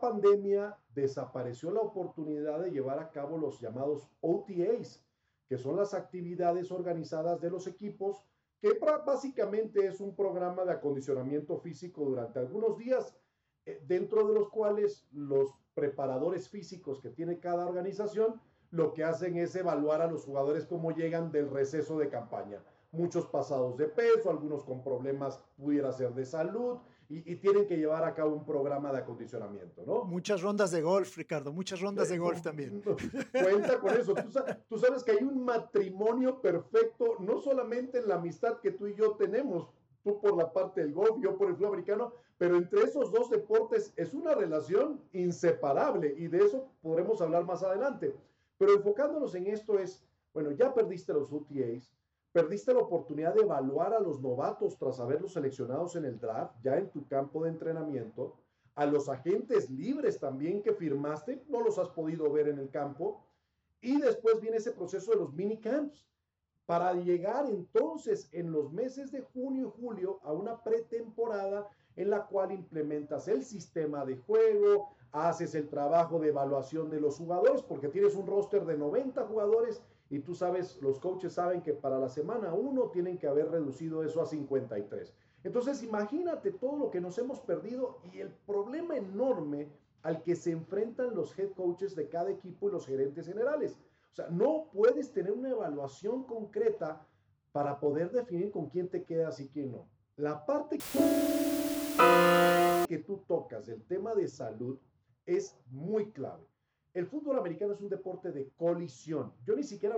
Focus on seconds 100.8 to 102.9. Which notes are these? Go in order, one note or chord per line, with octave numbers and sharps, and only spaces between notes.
C#4 D4 E4
F3 B4 D#6 E6